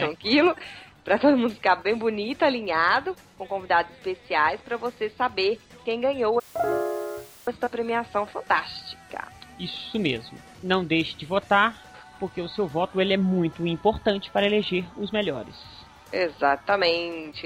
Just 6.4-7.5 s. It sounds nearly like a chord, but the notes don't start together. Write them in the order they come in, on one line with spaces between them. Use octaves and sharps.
E5 F5 G#4 F4 D5